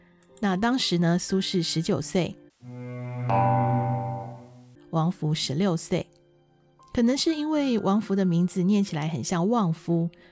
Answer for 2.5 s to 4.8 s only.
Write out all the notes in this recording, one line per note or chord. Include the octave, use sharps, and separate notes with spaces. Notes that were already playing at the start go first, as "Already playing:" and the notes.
B2
G2